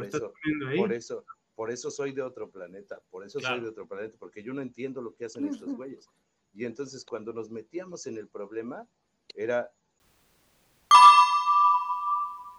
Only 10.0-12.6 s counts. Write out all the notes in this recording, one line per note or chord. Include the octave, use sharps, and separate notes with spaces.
B5 D6